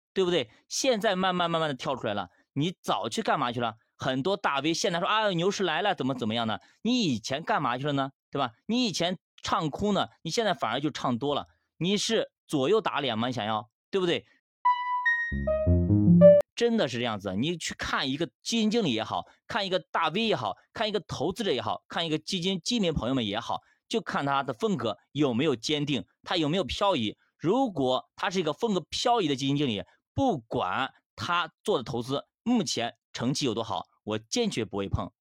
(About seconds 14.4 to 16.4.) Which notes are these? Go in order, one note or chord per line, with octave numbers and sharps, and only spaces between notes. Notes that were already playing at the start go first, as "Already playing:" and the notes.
B5
A#6
C#2
D#5
F2
G#2
F3
D5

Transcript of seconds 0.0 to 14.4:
对不对？现在慢慢慢慢的跳出来了，你早去干嘛去了？很多大 V 现在说啊，牛市来了，怎么怎么样呢？你以前干嘛去了呢？对吧？你以前。唱哭呢，你现在反而就唱多了，你是左右打脸吗？你想要对不对？